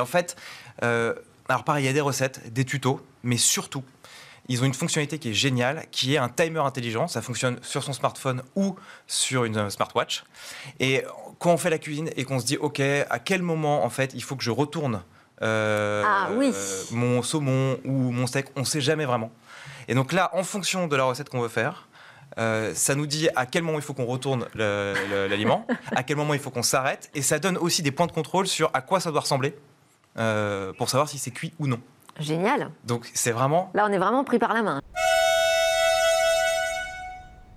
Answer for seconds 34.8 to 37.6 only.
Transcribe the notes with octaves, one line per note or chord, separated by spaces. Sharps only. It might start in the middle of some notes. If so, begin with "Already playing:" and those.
E5 F#5